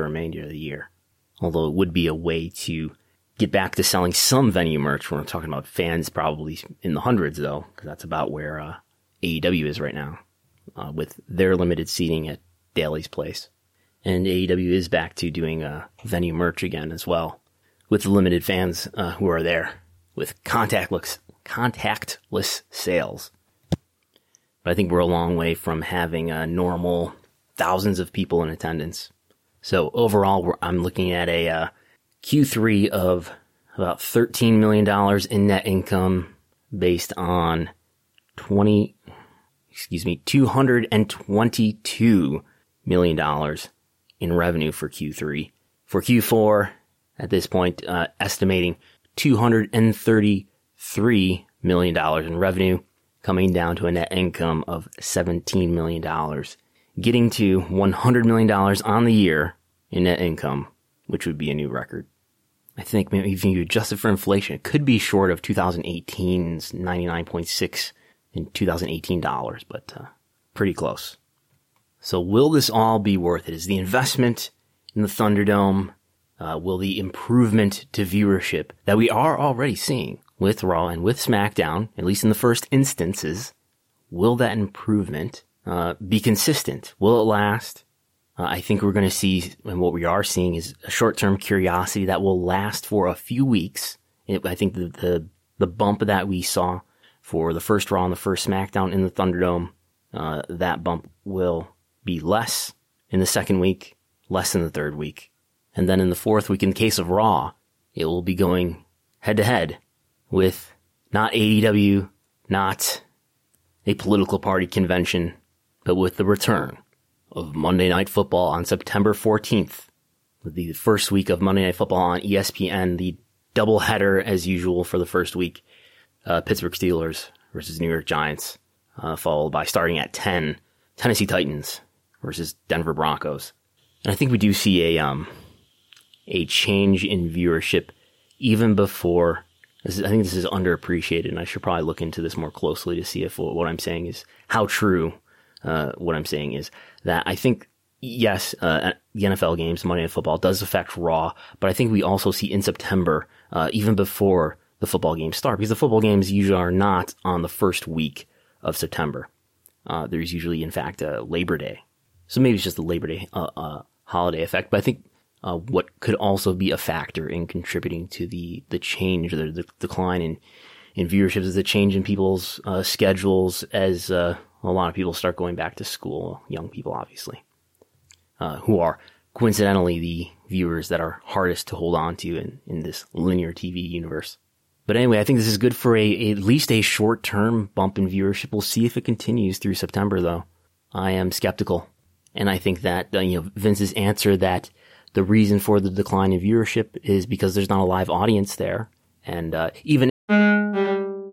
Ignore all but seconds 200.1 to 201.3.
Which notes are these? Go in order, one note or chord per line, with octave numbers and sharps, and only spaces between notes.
G#3
G3